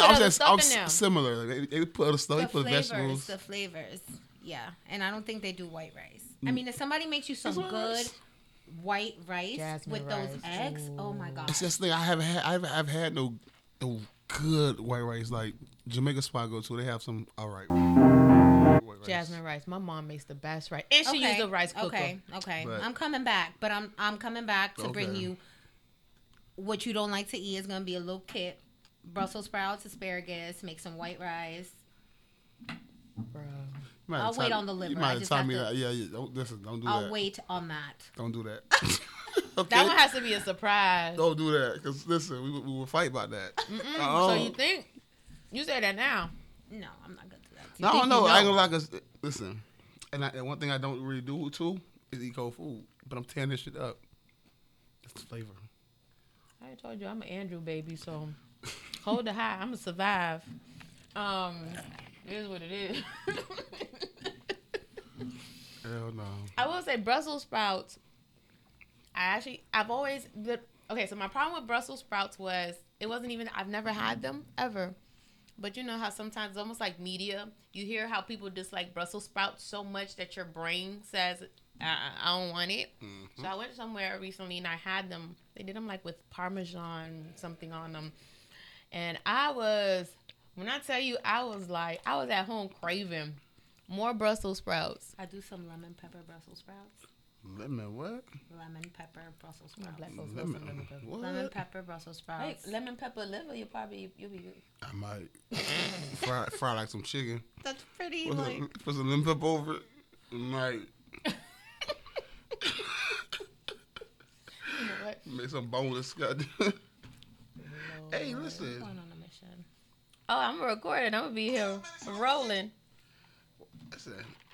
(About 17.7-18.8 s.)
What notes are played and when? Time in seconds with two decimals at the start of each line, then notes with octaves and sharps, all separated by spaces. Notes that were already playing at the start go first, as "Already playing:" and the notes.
Already playing: F2
17.96 C3 D#3
18.29 F2
18.62 C3 D#3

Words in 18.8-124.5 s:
white rice. Jasmine rice. My mom makes the best rice. And she used the rice cooker. Okay, okay. But- I'm coming back, but I'm I'm coming back to bring Okay. you what you don't like to eat is gonna be a little kit. Brussels sprouts, asparagus, make some white rice. Bro. You might have I'll wait on the liver. You I might have just told me to- that. Yeah, yeah. Don't listen. Don't do I'll that. wait on that. Don't do that. okay. That one has to be a surprise. Don't do that. Cause listen, we, we will fight about that. So you think you say that now? No, I'm not good to that. No, think no, you I ain't know? gonna lie. Cause listen, and, I, and one thing I don't really do too is eat cold food. But I'm tearing this shit up. That's the flavor. I told you I'm an Andrew baby, so hold the high. I'm gonna survive. Um, it is what it is. Hell no. I will say Brussels sprouts. I actually, I've always the okay. So my problem with Brussels sprouts was it wasn't even. I've never had them ever. But you know how sometimes it's almost like media. You hear how people dislike Brussels sprouts so much that your brain says, I, I don't want it. So I went somewhere recently and I had them. They did them like with Parmesan something on them. And I was, when I tell you, I was like, I was at home craving more Brussels sprouts. I do some lemon pepper Brussels sprouts. Lemon what? Lemon pepper Brussels sprouts. Black folks lemon Lemon pepper. what? Lemon pepper Brussels Hey, sprouts. lemon pepper liver, you probably you'll be good. I might fry fry like some chicken. That's pretty Put like. some, put some lemon pepper over it. Might You know what? make some boneless. goddamn. hey, Going listen. On a mission. Oh, I'm recording. I'm gonna be here rolling. Listen.